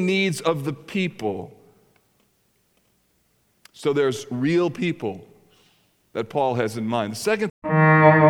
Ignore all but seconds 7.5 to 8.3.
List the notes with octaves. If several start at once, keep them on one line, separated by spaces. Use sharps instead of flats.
D#3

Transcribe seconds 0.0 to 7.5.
needs of the people. So there's real people that Paul has in mind. The second